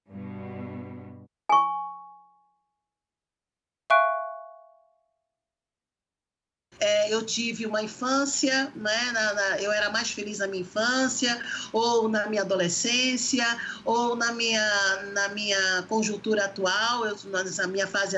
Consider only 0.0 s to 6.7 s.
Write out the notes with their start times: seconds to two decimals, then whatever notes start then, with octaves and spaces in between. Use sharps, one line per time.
0.11 G2 B2
1.49 G#5 C#6
3.90 E5 F5 G#5 C#6 F#6 D7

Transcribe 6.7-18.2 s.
é, eu tive uma infância, né, na, na, eu era mais feliz na minha infância, ou na minha adolescência, ou na minha, na minha conjuntura atual, eu, na minha fase